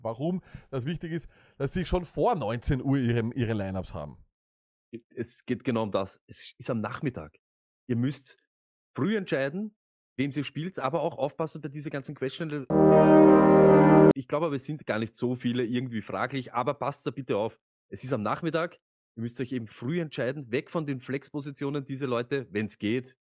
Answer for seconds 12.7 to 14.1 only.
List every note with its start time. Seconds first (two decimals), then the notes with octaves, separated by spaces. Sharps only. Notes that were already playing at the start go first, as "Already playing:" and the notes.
Already playing: D#2 D#3 G3
12.90 D#4
13.27 C4
13.65 D4